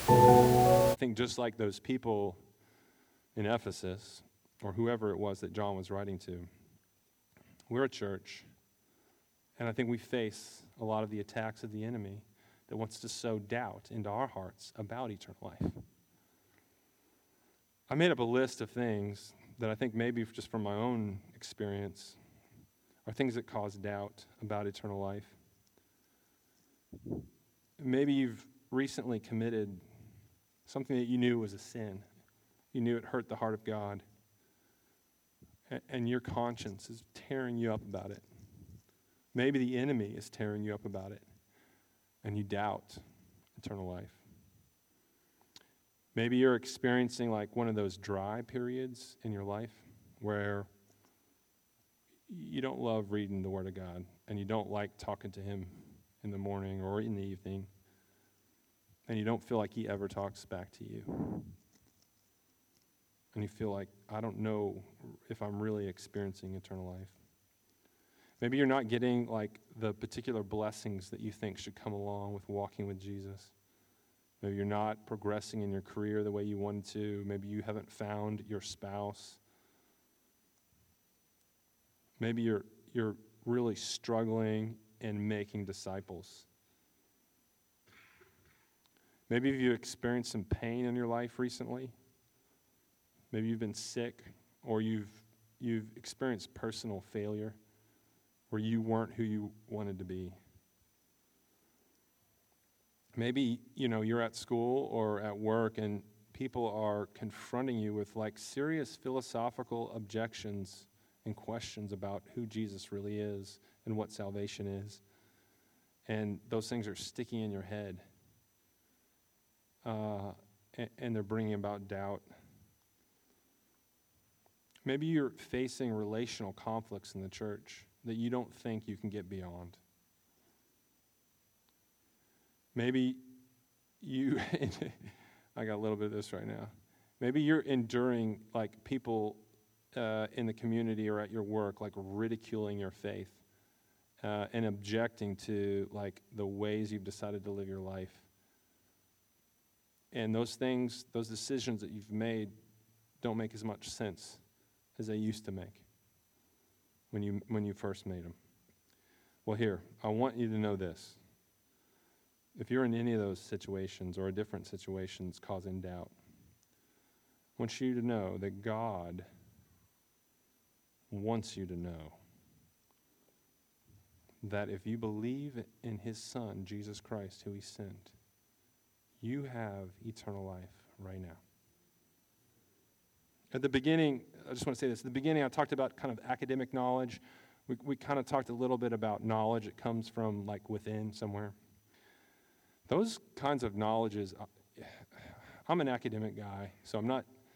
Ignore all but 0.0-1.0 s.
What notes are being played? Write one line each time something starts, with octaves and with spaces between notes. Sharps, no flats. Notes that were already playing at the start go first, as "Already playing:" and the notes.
C#2 B2 A3 A5
F#5
C#5